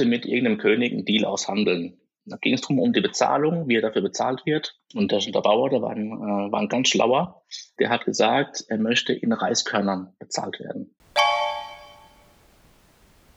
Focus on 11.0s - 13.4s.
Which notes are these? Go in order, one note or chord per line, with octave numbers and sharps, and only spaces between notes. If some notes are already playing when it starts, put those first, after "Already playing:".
D5 F5 G#5 A5 C#6 C#7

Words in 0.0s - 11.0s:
mit irgendeinem König einen Deal aushandeln. Da ging es darum, um die Bezahlung, wie er dafür bezahlt wird. Und der, der Bauer, der war ein, äh, war ein ganz schlauer, der hat gesagt, er möchte in Reiskörnern bezahlt werden.